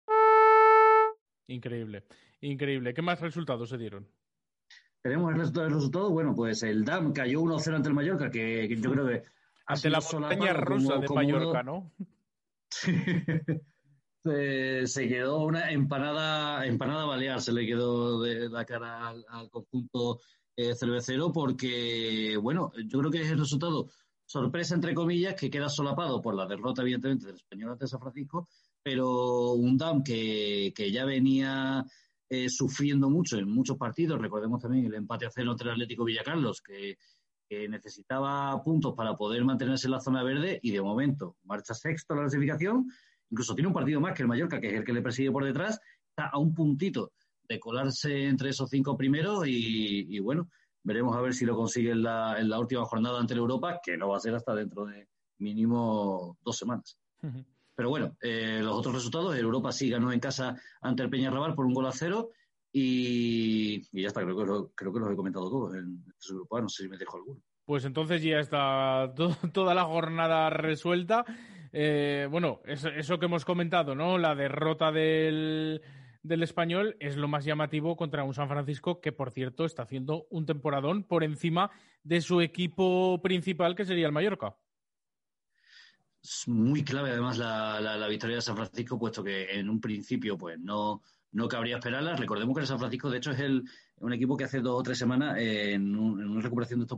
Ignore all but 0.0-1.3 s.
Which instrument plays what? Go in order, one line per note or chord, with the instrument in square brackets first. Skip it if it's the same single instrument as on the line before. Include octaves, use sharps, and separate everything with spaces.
[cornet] A4